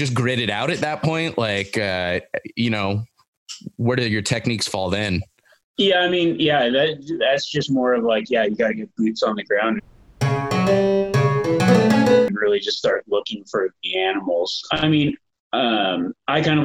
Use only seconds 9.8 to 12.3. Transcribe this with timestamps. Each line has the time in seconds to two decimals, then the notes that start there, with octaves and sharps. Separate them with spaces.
10.21 C#3
10.51 F#3
10.67 G3
11.14 C#3
11.44 E3
11.60 F#3
11.68 B3
11.75 A3
11.90 C#4
12.06 B3